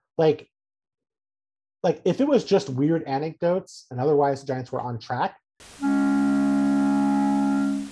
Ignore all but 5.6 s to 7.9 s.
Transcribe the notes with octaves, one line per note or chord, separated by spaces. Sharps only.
G#3 C#4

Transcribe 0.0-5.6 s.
Like, like if it was just weird anecdotes and otherwise the Giants were on track,